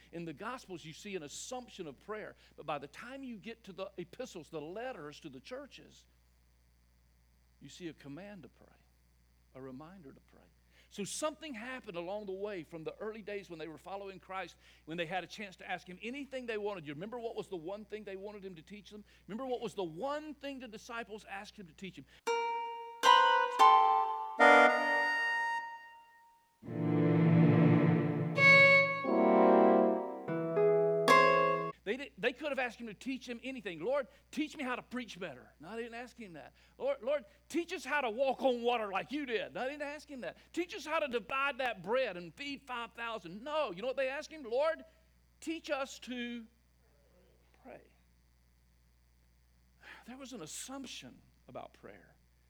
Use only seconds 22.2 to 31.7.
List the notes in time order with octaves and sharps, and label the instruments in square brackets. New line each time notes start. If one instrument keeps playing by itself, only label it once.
[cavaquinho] A#4
B4 C5 A#5 B5
G4 A4 C6
[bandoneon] B3 D4 A#4 D#5 F5
A#5
[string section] A#2 D3 E3
[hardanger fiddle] C#5
[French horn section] G3 A#3 C4 E4 F#4
[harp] E3
G#4
[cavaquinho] C5 C#5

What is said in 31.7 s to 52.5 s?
They, did, they could have asked him to teach them anything. Lord, teach me how to preach better. No, they didn't ask him that. Lord, Lord, teach us how to walk on water like you did. No, they didn't ask him that. Teach us how to divide that bread and feed 5,000. No, you know what they asked him? Lord, teach us to pray there was an assumption about prayer.